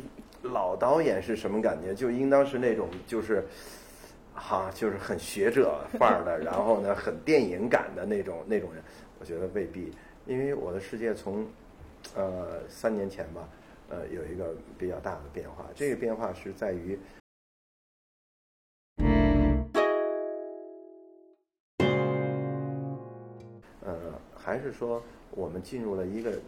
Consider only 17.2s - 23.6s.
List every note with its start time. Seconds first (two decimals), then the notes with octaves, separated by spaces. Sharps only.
18.99 F#1 C2 A3 A#3 D4 E4
19.74 E4 F#4 G#4 D#5
21.80 A#2 C#3 G#3 F#4 C5 D5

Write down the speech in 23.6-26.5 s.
呃，还是说我们进入了一个